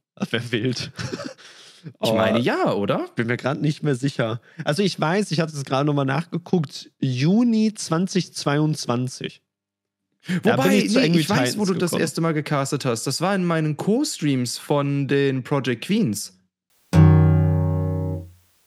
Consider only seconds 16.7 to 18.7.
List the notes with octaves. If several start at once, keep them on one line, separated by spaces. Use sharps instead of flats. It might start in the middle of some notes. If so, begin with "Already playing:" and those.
F#2 D#3